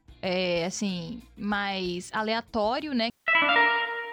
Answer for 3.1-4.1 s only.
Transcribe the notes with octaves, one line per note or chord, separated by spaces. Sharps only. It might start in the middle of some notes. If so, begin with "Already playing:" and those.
E5
E4
D4
F5
A#4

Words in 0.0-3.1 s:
é, assim, mais aleatório, né?